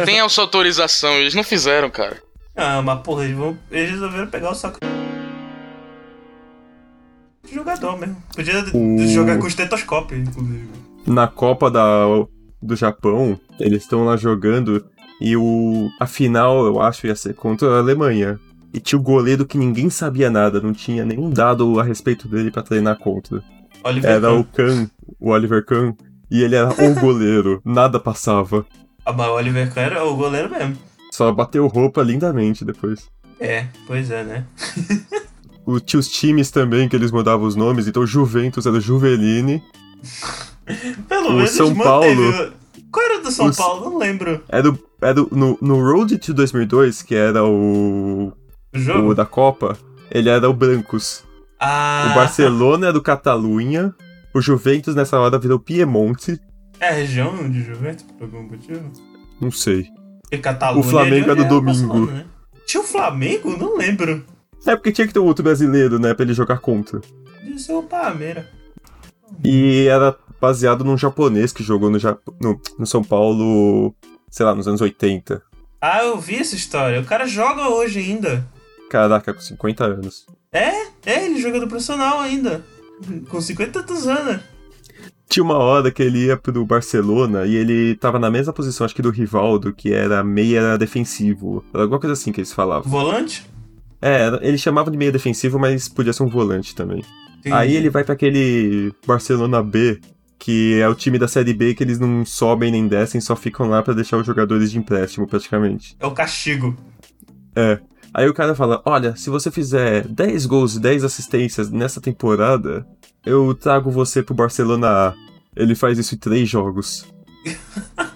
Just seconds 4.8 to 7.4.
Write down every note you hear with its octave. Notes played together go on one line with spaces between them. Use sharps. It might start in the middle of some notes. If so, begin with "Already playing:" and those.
D#3 B3 C#4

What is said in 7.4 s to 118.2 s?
de jogador mesmo. Podia O- jogar com estetoscópio, inclusive. Na Copa da, do Japão, eles estão lá jogando e o a final, eu acho, ia ser contra a Alemanha. E tinha o goleiro que ninguém sabia nada, não tinha nenhum dado a respeito dele pra treinar contra. Oliver Era Kahn. o Kahn, o Oliver Kahn, e ele era o goleiro, nada passava. Ah, mas o Oliver Kahn era o goleiro mesmo. Só bateu roupa lindamente depois. É, pois é, né? O, tinha os times também que eles mudavam os nomes, então Juventus era o Juveline, Pelo O menos São manteve Paulo- o- Qual era o do São Os- Paulo? Não lembro. era, o- era o- no, no Road to 2002, que era o, O jogo? o da Copa, ele era o Brancos. Ah, O Barcelona era o Catalunha, o Juventus nessa hora virou Piemonte, É a região de Juventus, por algum motivo? não sei. Porque Catalunha O Flamengo é de é do era domingo. Né? Tinha o Flamengo? Não lembro. É porque tinha que ter um outro brasileiro, né, pra ele jogar contra. Devia ser o Palmeiras. E era baseado num japonês que jogou no, Jap- no, no São Paulo, sei lá, nos anos 80. Ah, eu vi essa história. O cara joga hoje ainda. Caraca, com 50 anos. É, ele joga do profissional ainda. Com 50 e tantos anos. Tinha uma hora que ele ia pro Barcelona e ele tava na mesma posição, acho que do Rivaldo, que era meia defensivo. Era alguma coisa assim que eles falavam. Volante? É, eles chamavam de meia defensivo, mas podia ser um volante também. Entendi. Aí ele vai pra aquele Barcelona B, que é o time da Série B que eles não sobem nem descem, só ficam lá pra deixar os jogadores de empréstimo, praticamente. É o castigo. Aí o cara fala: Olha, se você fizer 10 gols e 10 assistências nessa temporada, eu trago você pro Barcelona A. Ele faz isso em 3 jogos.